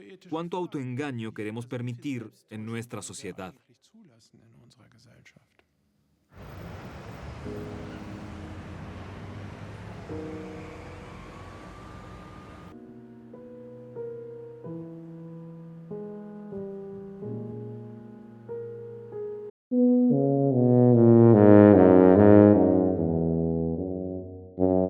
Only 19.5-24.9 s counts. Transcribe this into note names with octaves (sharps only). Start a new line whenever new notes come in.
B3
C#3
B2
A#2
G#2
F#2
G#2
F#2
E2
F#2
F#2